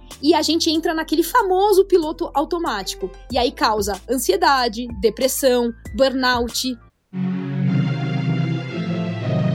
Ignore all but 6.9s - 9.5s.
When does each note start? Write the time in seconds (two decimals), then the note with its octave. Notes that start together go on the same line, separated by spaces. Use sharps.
7.11 C#3 F#3
7.62 C3 D#3 F#3 F5
8.14 C3 E3
8.66 A2 F3 E5
9.17 C3 D#3 F#3 D#5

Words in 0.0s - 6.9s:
e a gente entra naquele famoso piloto automático. E aí causa ansiedade, depressão, burnout.